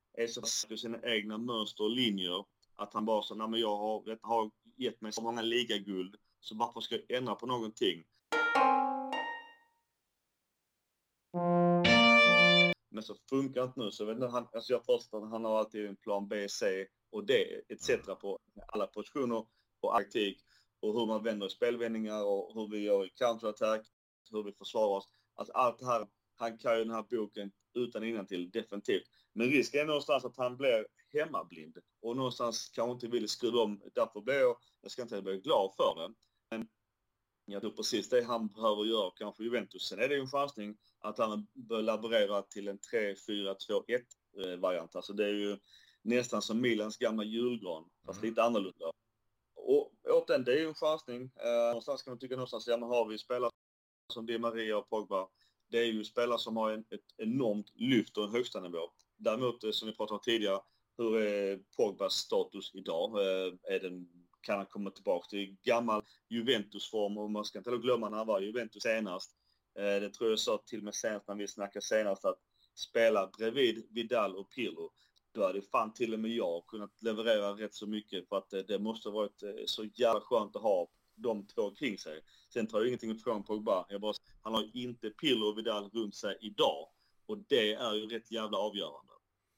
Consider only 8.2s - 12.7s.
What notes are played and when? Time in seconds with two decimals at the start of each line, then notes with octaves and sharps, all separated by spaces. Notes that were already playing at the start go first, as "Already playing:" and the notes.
8.32 A#4
8.55 C4 C#4
9.13 A#5
11.35 F3
11.86 A#3 D5
12.26 F3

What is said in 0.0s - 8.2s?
är så säker i sina egna mönster och linjer att han bara så, nej men jag har, har gett mig så många ligaguld, så varför ska jag ändra på någonting?